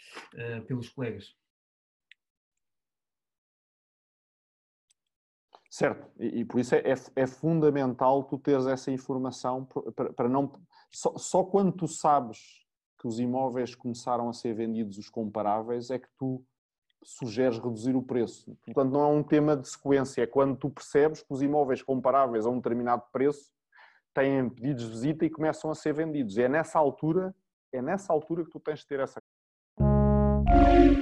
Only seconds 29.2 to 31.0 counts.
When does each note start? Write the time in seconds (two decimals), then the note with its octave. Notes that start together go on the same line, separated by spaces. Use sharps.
29.80 C#2 G#3
30.47 F#1 C#4 D4 F4 F5